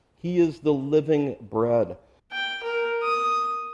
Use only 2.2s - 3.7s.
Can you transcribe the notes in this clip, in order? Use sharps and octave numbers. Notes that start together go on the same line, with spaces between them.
G5
A#4
D#6